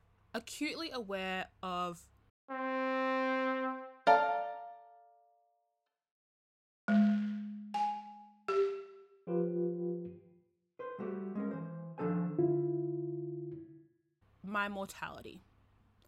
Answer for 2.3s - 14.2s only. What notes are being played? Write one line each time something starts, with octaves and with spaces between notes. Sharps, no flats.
C4
A4 D5 F5 A#5
G#3
G#5
G4
F3 F4 G4 B4
B4 C5
G3 A3 F#4 G4
G#3 C#4 A#4
E3 C5
D#3 F3 D4 A4 C5 G#5
D3 E4 F4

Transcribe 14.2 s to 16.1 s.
my mortality.